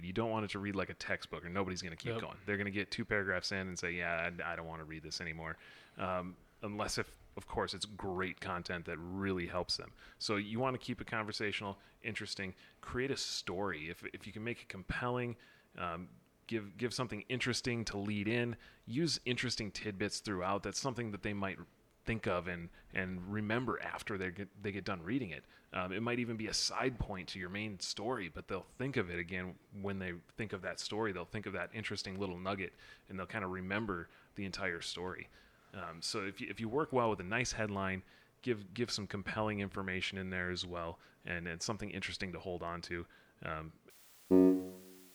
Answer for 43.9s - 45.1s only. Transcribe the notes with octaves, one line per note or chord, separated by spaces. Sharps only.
F#2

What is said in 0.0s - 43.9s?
You don't want it to read like a textbook, or nobody's going to keep Yep. going. They're going to get two paragraphs in and say, "Yeah, I, I don't want to read this anymore," um, unless if of course it's great content that really helps them. So you want to keep it conversational, interesting. Create a story. If if you can make it compelling. Um, give give something interesting to lead in use interesting tidbits throughout that's something that they might think of and and remember after they get they get done reading it um, it might even be a side point to your main story but they'll think of it again when they think of that story they'll think of that interesting little nugget and they'll kind of remember the entire story um, so if you, if you work well with a nice headline give give some compelling information in there as well and it's something interesting to hold on to um,